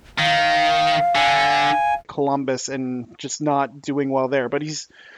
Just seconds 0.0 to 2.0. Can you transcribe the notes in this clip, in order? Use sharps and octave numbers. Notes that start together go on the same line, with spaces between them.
D#3 F5
D3 G#5